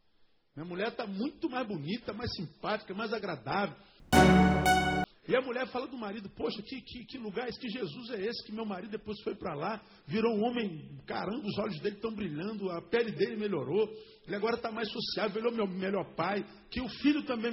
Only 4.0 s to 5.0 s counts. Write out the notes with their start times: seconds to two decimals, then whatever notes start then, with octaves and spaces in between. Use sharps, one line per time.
4.13 D#2 D3 F#3 F#5
4.66 F#5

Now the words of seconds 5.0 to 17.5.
E a mulher fala do marido, poxa, que, que, que lugar é esse? Que Jesus é esse? Que meu marido depois foi para lá, virou um homem, caramba, os olhos dele estão brilhando, a pele dele melhorou, ele agora está mais sociável, ele é o meu melhor pai, que o filho também